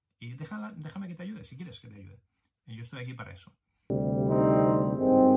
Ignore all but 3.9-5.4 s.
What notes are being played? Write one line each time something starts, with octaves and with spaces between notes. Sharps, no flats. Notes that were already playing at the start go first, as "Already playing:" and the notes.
Already playing: D2 C3 G3
C4 D#4
G#1 G2 D#3 G#3 C4